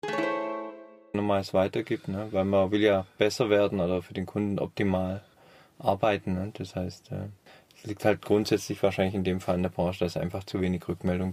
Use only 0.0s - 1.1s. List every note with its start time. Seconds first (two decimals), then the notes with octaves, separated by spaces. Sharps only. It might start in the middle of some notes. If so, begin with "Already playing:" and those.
0.03 G#4
0.08 A3
0.13 C#5
0.18 E4
0.23 C5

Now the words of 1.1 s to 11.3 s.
normals weitergibt, ne? weil man will ja besser werden oder für den Kunden optimal arbeiten. Ne? Das heißt, äh, es liegt halt grundsätzlich wahrscheinlich in dem Fall in der Branche, dass einfach zu wenig Rückmeldungen